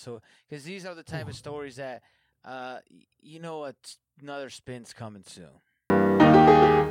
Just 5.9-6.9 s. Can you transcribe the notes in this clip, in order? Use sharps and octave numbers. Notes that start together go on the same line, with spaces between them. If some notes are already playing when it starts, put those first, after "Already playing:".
Already playing: G2 E3 G3 A#3
D#2 D#3 A#3 D#4
G4
G#4
G4